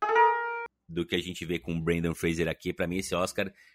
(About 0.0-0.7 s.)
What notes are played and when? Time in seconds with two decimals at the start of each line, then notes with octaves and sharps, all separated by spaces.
0.02 G#4
0.09 A4
0.15 A#4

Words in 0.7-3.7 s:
do que a gente vê com o Brandon Fraser aqui. Para mim, esse Oscar